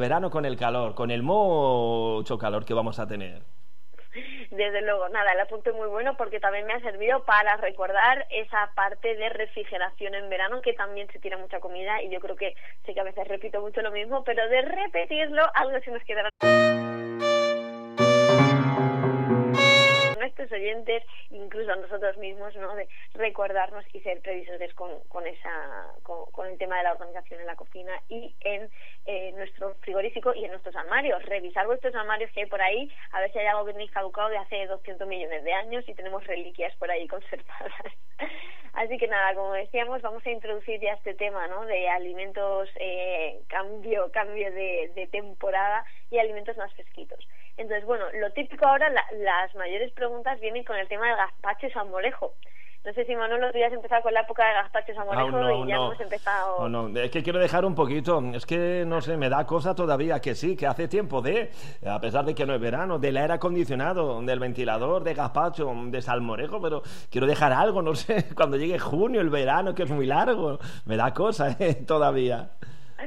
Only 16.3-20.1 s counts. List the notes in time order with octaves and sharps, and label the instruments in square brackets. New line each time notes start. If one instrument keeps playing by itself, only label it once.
[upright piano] A#2 [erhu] D#5
[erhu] D5
[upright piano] B2 [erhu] D5
[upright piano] C3
C#3
C3
C3
B2
[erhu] C#5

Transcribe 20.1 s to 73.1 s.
a nuestros oyentes, incluso a nosotros mismos, ¿no? De recordarnos y ser previsores con, con esa, con, el tema de la organización en la cocina y en eh, nuestro frigorífico y en nuestros armarios. Revisar vuestros armarios que hay por ahí, a ver si hay algo que tenéis caducado de hace 200 millones de años y tenemos reliquias por ahí conservadas. Así que nada, como decíamos, vamos a introducir ya este tema, ¿no? De alimentos, eh, cambio, cambio de, de temporada y alimentos más fresquitos. Entonces, bueno, lo típico ahora, las mayores preguntas vienen con el tema del gazpacho y salmorejo. No sé si Manolo, tú ya has empezado con la época de gazpachos amorejo y ya hemos empezado... No, no, es que quiero dejar un poquito, es que no sé, me da cosa todavía que sí, que hace tiempo de, a pesar de que no es verano, del aire acondicionado, del ventilador, de gazpacho, de salmorejo, pero quiero dejar algo, no sé, cuando llegue junio, el verano, que es muy largo, me da cosa ¿eh? todavía.